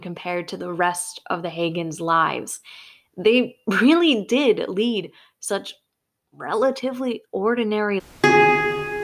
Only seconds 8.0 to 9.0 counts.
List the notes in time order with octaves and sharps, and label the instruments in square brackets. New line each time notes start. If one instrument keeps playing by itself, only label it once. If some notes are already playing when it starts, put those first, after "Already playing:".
[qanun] G#4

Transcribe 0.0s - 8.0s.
compared to the rest of the Hagens' lives. They really did lead such relatively ordinary